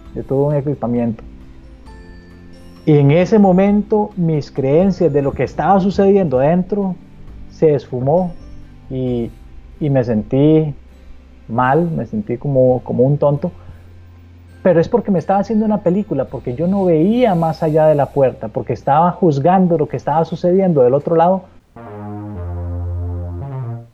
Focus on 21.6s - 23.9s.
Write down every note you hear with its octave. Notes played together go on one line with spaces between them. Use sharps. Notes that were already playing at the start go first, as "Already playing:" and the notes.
A#2
G#2
F2
C#3
C3
A#2